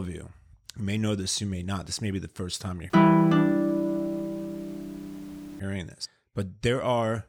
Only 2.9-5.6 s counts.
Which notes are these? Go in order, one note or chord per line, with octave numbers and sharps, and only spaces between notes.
E3 G3 E4
D4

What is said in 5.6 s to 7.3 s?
hearing this. But there are